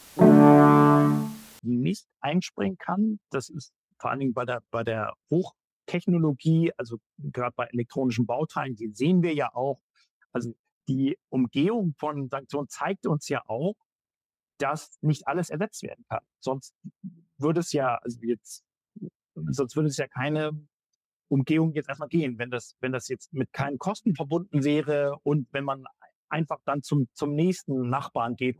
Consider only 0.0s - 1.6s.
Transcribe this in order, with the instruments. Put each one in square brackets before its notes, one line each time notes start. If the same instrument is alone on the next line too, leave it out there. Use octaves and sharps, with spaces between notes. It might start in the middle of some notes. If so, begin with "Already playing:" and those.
[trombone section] D3 [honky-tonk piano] F#3 A3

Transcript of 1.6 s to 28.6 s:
nicht einspringen kann. Das ist vor allen Dingen bei der, bei der Hoch Technologie, also gerade bei elektronischen Bauteilen, die sehen wir ja auch. Also die Umgehung von Sanktionen zeigt uns ja auch, dass nicht alles ersetzt werden kann. Sonst würde es ja, also jetzt, sonst würde es ja keine Umgehung jetzt erstmal gehen, wenn das, wenn das jetzt mit keinen Kosten verbunden wäre und wenn man einfach dann zum, zum nächsten Nachbarn geht